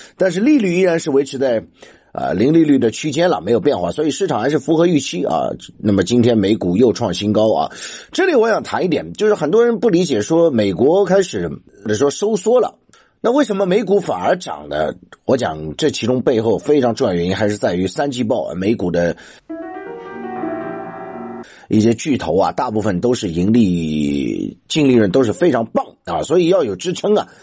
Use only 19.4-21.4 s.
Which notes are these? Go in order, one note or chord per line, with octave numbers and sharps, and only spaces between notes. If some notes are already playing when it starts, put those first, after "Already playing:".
E4
F#4
G4
F#3 A#4
G4
A#2
F#4
A#1
E4
A#1 G4
F#3
A#2